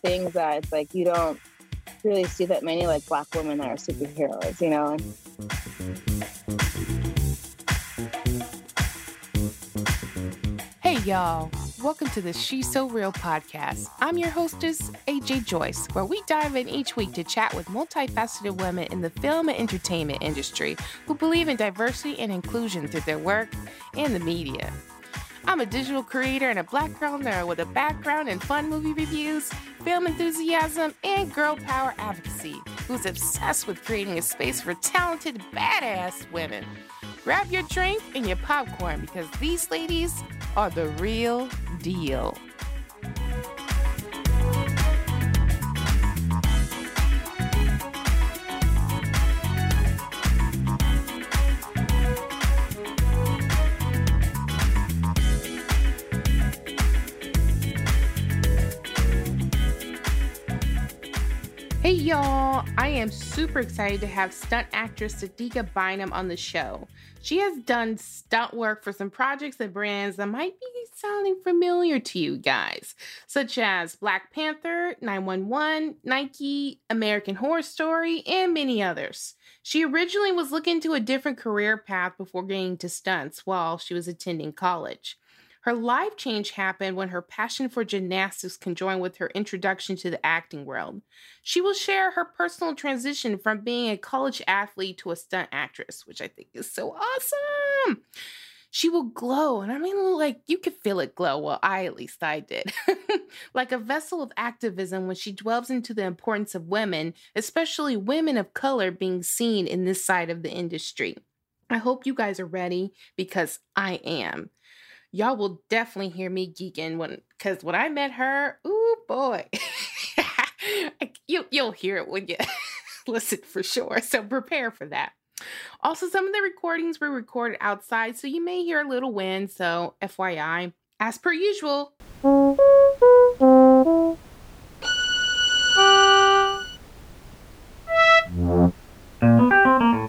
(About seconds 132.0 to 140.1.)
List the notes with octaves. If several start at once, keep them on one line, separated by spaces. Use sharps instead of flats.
C#4
C#5
B4
C4
E4
F#6
G4
E5
F2
A#2
B3
G4
C4
A#3
A2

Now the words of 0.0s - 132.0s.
things that it's like you don't really see that many like black women that are superheroes, you know. Hey y'all, welcome to the She's So Real podcast. I'm your hostess, AJ Joyce, where we dive in each week to chat with multifaceted women in the film and entertainment industry who believe in diversity and inclusion through their work and the media. I'm a digital creator and a black girl nerd with a background in fun movie reviews, film enthusiasm, and girl power advocacy who's obsessed with creating a space for talented, badass women. Grab your drink and your popcorn because these ladies are the real deal. Y'all, I am super excited to have stunt actress Sadika Bynum on the show. She has done stunt work for some projects and brands that might be sounding familiar to you guys, such as Black Panther, 911, Nike, American Horror Story, and many others. She originally was looking to a different career path before getting to stunts while she was attending college. Her life change happened when her passion for gymnastics conjoined with her introduction to the acting world. She will share her personal transition from being a college athlete to a stunt actress, which I think is so awesome. She will glow, and I mean, like, you could feel it glow. Well, I at least I did. like a vessel of activism when she delves into the importance of women, especially women of color, being seen in this side of the industry. I hope you guys are ready because I am y'all will definitely hear me geeking when because when I met her, ooh boy, you you'll hear it when you listen for sure. So prepare for that. Also, some of the recordings were recorded outside, so you may hear a little wind. So FYI, as per usual,